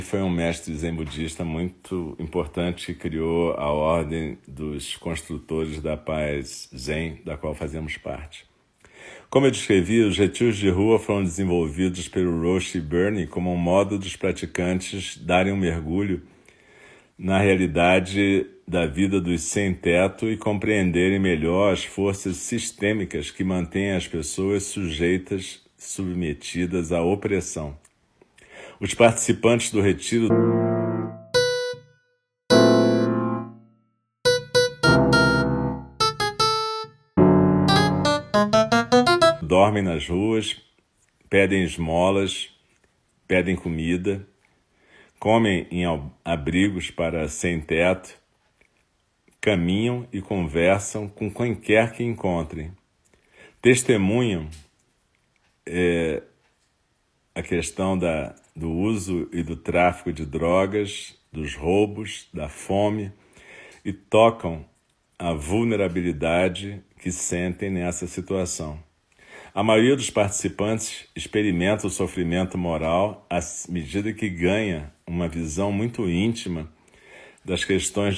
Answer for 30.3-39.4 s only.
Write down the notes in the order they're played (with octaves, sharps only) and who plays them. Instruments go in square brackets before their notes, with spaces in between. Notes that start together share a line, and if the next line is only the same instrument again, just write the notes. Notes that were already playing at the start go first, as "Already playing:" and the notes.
Already playing: [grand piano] A2 F3 A#3
[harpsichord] B4
[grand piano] A#2 F#3 A3 C4 E4 [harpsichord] B4
[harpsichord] B4
B4
[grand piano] C#2 C3 E3 [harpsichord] A#4
[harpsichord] A#4
A4
G#4
A4
[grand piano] G1 F#2 D3 F#3
[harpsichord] G4
G#4
D4
G#3
A3
A#3
B3
F4
E4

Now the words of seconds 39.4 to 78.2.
dormem nas ruas, pedem esmolas, pedem comida, comem em abrigos para sem-teto, caminham e conversam com quem quer que encontrem, testemunham é, a questão da, do uso e do tráfico de drogas, dos roubos, da fome e tocam a vulnerabilidade que sentem nessa situação. A maioria dos participantes experimenta o sofrimento moral à medida que ganha uma visão muito íntima das questões